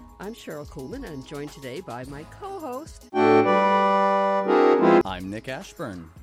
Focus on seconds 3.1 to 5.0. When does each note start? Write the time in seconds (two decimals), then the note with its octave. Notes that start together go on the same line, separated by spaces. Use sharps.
3.15 A2 A3 D4 F#4 G5
3.45 G3 B4 D5
4.47 C4 D4 E4 F#4 G#4 A#4
4.80 F3 G#3 B3 C4 E4 F4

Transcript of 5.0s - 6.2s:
I'm Nick Ashburn.